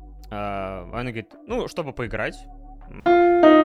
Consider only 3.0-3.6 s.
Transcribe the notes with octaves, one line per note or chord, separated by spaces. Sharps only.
F4
D#4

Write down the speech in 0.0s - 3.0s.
а, она говорит, ну, чтобы поиграть,